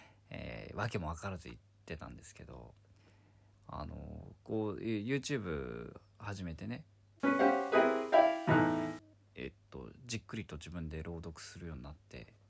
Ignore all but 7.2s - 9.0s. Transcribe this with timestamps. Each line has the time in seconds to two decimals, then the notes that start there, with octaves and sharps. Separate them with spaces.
7.23 C#4 B4
7.39 C#4 G4 C5 F5 F#5
7.72 C4 E4 G4 G#4 A#4 B4
8.12 E4 D5 E5 F5 G5
8.48 E2 A2 E3 D#4 F#6